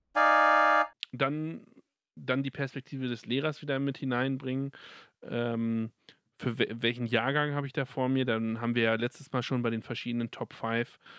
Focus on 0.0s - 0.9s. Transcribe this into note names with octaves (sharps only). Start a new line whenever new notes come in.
D#4 D5 F5 G#5